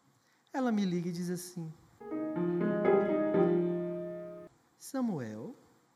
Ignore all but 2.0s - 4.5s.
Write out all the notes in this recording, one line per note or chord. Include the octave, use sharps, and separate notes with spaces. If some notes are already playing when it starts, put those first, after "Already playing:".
Already playing: A#3 G#4
D#4
F3
G#3
G3 G#4
D#4
F3 G3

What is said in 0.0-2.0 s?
ela me liga e diz assim: